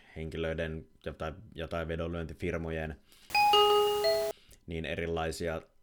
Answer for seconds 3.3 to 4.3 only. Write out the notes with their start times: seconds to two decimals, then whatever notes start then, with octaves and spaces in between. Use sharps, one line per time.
3.35 G#5
3.53 G#4
3.70 G#4
3.87 G#4
4.04 E5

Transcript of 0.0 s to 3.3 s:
henkilöiden, jotain, jotain vedonlyöntifirmojen,